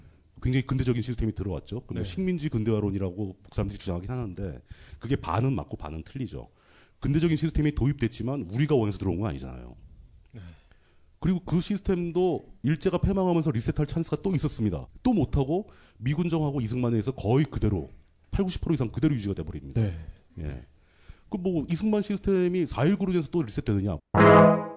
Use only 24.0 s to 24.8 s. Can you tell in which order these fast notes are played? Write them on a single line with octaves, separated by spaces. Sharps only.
G#2 E3 G#3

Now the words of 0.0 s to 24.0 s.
굉장히 근대적인 시스템이 들어왔죠. 네. 식민지 근대화론이라고 사람들이 주장하긴 하는데 그게 반은 맞고 반은 틀리죠. 근대적인 시스템이 도입됐지만 우리가 원해서 들어온 건 아니잖아요. 그리고 그 시스템도 일제가 패망하면서 리셋할 찬스가 또 있었습니다. 또 못하고 미군정하고 이승만에 의해서 거의 그대로 8, 90% 이상 그대로 유지가 돼버립니다. 네. 예. 그 뭐 이승만 시스템이 4.19로 인해서 또 리셋되느냐?